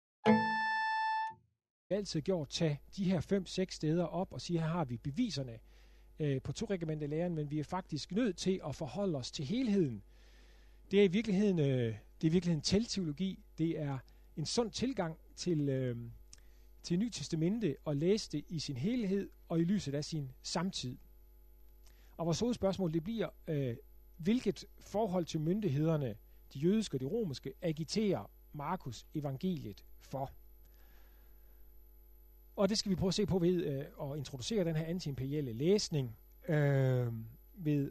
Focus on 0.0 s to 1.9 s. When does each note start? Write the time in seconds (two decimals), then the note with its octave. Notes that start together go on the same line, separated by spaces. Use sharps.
0.26 A2 E3 A5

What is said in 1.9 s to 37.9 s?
altid har gjort, tage de her fem-seks steder op og sige, her har vi beviserne øh, på to regimenter læren, men vi er faktisk nødt til at forholde os til helheden. Det er i virkeligheden, øh, det er i virkeligheden telteologi. Det er en sund tilgang til, øh, til Nyt Testamente og læse det i sin helhed og i lyset af sin samtid. Og vores hovedspørgsmål det bliver, øh, hvilket forhold til myndighederne, de jødiske og de romerske, agiterer Markus evangeliet for? Og det skal vi prøve at se på ved øh, at introducere den her antiimperielle læsning, øh, ved